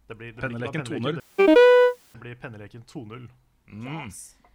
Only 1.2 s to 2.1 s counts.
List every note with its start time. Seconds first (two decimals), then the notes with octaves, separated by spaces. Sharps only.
1.39 G4
1.47 D#4
1.56 B4